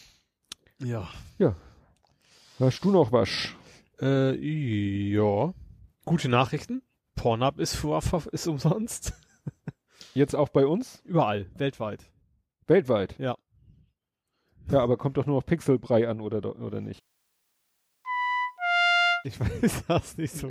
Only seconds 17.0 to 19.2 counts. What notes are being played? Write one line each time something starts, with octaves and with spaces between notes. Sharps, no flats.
B5
F5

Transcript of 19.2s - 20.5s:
Ich weiß das nicht so.